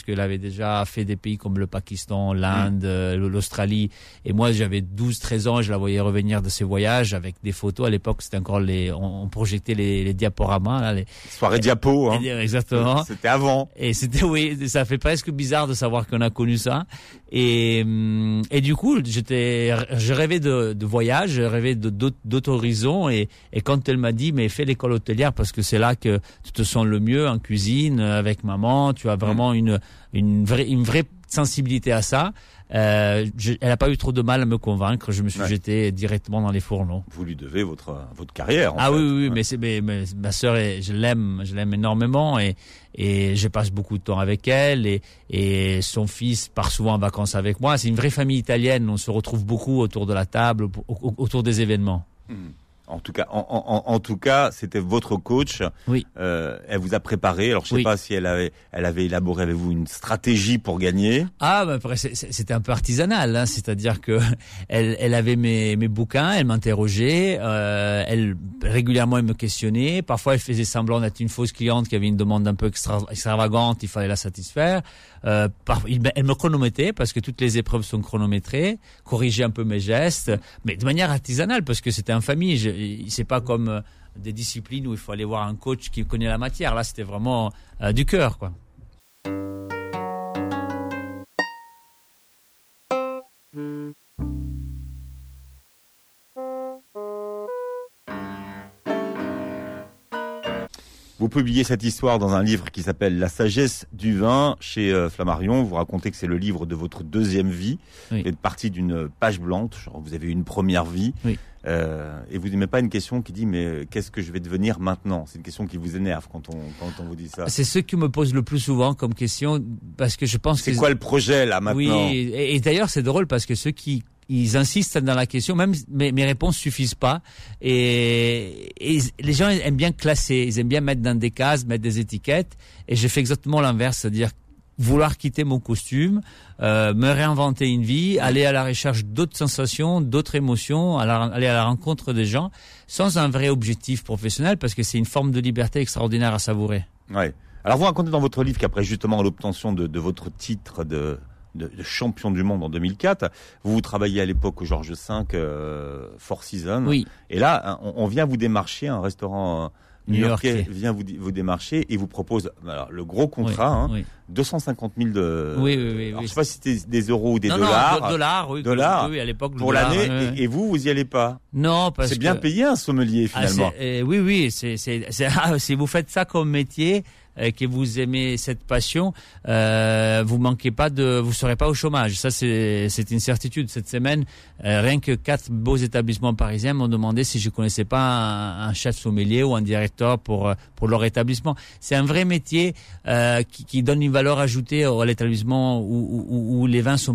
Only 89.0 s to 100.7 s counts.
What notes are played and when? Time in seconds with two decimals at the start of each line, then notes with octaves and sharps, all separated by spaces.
89.25 G2
89.70 A#4
89.93 F#3
90.35 G2
90.51 C#4
90.70 B4
90.91 C5
91.39 A#5
92.91 C4
93.55 D3
94.19 C2 C3 G3 D4
96.37 C4
96.96 G#3
97.48 B4
98.08 C#2 G2
98.85 D3 G3 A3 C#4 E4 A4
99.15 F1 G2 C3 D#4
100.12 A#3 D#5 A#5 B5 F#6
100.43 D#1 C2 A#3 D5 F7